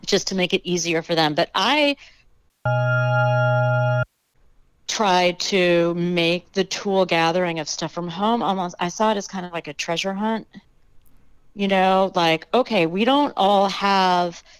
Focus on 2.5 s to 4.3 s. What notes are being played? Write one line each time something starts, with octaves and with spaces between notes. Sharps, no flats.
B2 D#5 G#5 F6